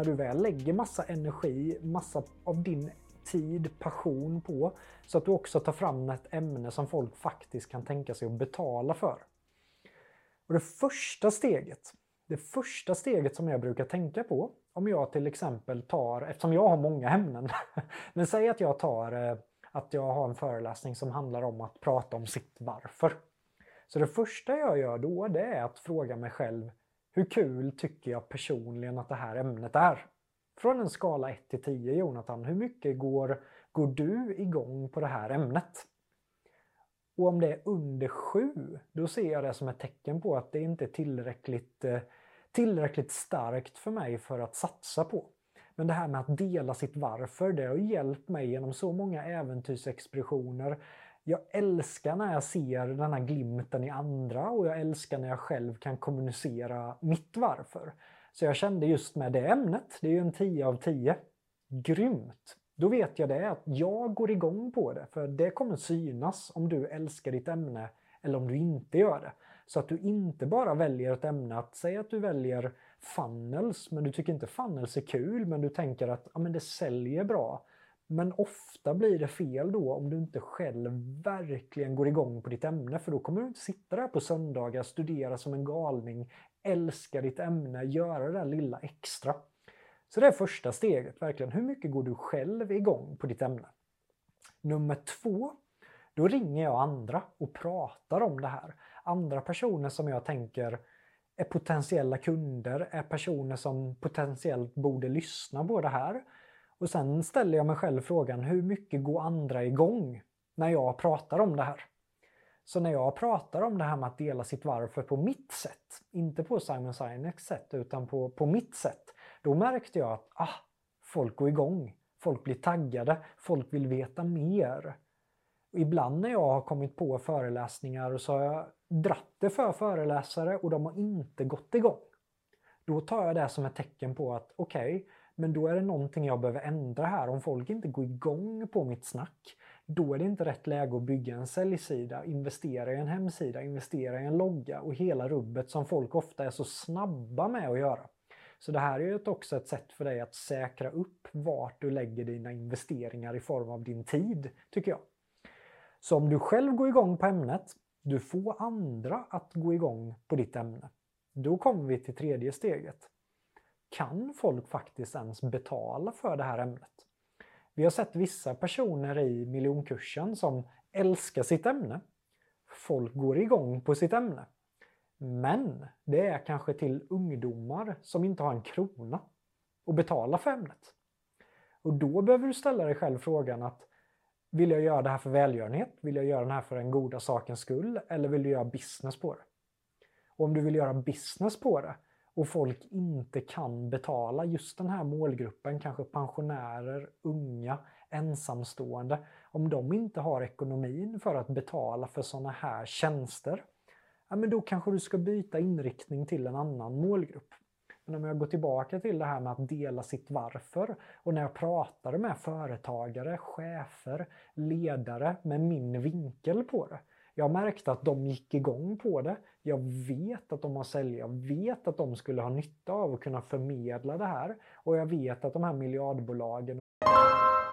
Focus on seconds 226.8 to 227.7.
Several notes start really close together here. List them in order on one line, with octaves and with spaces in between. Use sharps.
D#5 C6 C5 E6